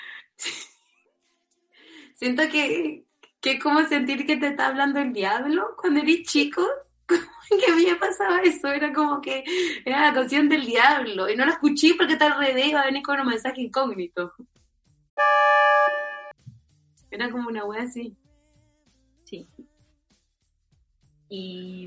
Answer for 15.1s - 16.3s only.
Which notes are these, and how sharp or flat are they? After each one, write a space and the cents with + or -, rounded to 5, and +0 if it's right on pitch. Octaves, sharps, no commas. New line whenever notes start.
D5 +0 G#5 +0